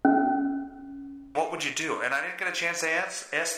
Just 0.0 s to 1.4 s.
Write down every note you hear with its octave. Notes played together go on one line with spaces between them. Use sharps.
C#4